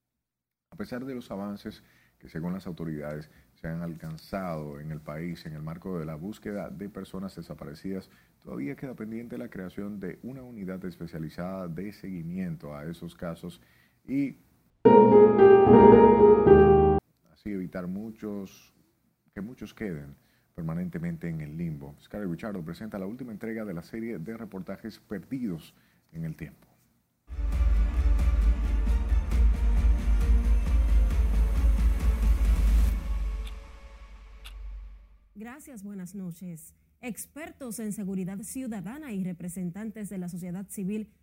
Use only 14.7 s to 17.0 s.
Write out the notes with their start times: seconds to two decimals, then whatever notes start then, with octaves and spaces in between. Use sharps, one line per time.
14.85 A#2 G#3 C4 A#4
15.12 G#4
15.38 G4
15.66 C2 A#2 G#3 G#4
15.73 A#4
15.80 G#4
15.92 A#4
16.19 G#4
16.46 D#2 D#3 G#3 G4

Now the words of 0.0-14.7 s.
A pesar de los avances que según las autoridades se han alcanzado en el país en el marco de la búsqueda de personas desaparecidas, todavía queda pendiente la creación de una unidad especializada de seguimiento a esos casos y